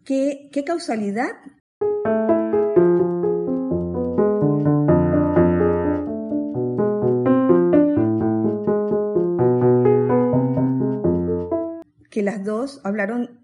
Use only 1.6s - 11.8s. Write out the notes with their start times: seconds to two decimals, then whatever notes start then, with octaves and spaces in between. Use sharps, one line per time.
1.81 G#4
2.05 A3
2.29 E4
2.53 G#4
2.76 F3
2.99 F3
3.23 G#4
3.47 C4
3.71 F2
3.94 B3
4.18 G#3
4.41 D3
4.65 D3
4.88 F2
5.13 D4
5.36 F2
5.60 G#4
5.84 D4
6.07 A3
6.31 D4
6.54 B2
6.78 G#3
7.02 B2
7.26 C4
7.49 F3
7.73 D4
7.96 A2
8.20 A2
8.44 G#3
8.67 G#3
8.91 G#3
9.15 F3
9.39 B2
9.61 B2
9.85 G#4
10.09 B3
10.33 C3
10.57 C3
10.80 G#3
11.04 F2
11.27 A4
11.51 E4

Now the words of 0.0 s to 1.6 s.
¿qué, ¿qué causalidad?